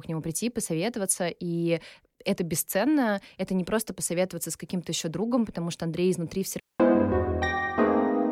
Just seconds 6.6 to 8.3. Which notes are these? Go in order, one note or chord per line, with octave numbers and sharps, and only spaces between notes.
G#3 B3 E4 C5
G2
E2 F#4
G5 D6 A#6
A3 A#3 C4 D#4 G#4 B4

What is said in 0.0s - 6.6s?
к нему прийти, посоветоваться, и это бесценно, это не просто посоветоваться с каким-то еще другом, потому что Андрей изнутри все